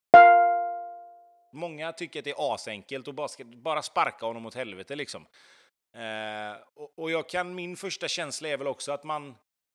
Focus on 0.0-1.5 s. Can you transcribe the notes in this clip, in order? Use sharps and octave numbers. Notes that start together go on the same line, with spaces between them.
F5